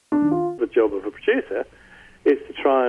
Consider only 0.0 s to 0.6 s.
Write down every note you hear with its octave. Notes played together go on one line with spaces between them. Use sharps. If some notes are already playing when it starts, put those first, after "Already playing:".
D4
D#3
F4